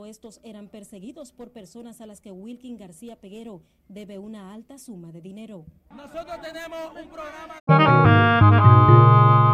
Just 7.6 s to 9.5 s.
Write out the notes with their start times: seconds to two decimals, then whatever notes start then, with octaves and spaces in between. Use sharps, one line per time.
7.69 D#3 G3 C#4
7.78 D#4
7.86 B2 D#3 C#4
8.05 G#2 B2 A#3
8.41 G#2 G#3
8.51 A#3
8.59 G#3
8.64 G#2 B2
8.88 A#2 C#3